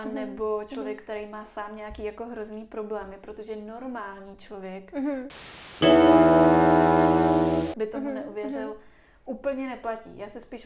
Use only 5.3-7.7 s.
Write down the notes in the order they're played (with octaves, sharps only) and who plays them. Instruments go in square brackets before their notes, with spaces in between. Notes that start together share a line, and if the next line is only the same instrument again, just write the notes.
[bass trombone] E2 [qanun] E3 [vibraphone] D#4 C#5 E5